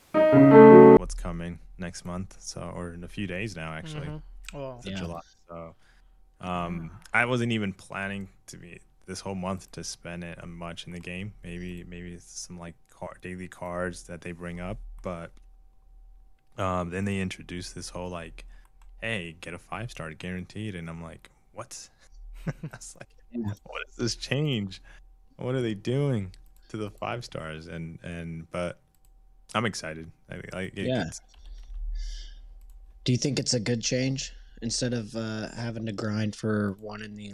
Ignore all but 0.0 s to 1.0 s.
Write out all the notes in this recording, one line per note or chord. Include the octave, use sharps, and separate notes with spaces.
D#4
C#3
A3
F#3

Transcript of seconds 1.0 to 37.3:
what's coming next month. So, or in a few days now, actually. Well, It's Yeah. July. So, um, I wasn't even planning to be this whole month to spend it uh, much in the game. Maybe maybe it's some like car, daily cards that they bring up, but um, then they introduce this whole like, hey, get a five star guaranteed, and I'm like, what? I was like, Yeah. what is this change? What are they doing to the five stars? And and but I'm excited. I, like it, Yeah. Do you think it's a good change? Instead of uh, having to grind for one in the